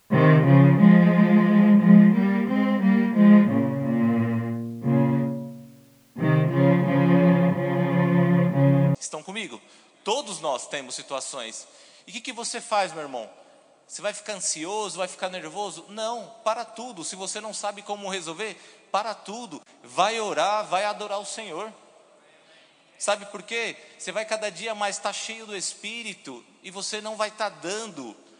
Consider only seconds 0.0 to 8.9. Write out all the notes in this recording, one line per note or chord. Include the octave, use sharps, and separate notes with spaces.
C3 D#3
C#3 F3
F3 G#3
F3 G#3
G3 A#3
G#3 C4
G3 A#3
F3 G#3
A#2 C#3
A#2
A#2 C#3
C3 D#3
C#3 F3
C#3 F3
C#3 F3
C#3 F3